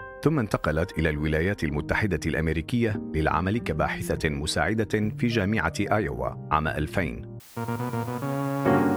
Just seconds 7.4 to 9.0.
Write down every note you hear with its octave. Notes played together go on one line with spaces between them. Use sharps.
A#2
A#2
B2
A#2
B2
C#3
G2 D3 A#3 C#4 F#4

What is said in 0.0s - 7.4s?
ثم انتقلت إلى الولايات المتحدة الأمريكية للعمل كباحثة مساعدة في جامعة آيوا عام 2000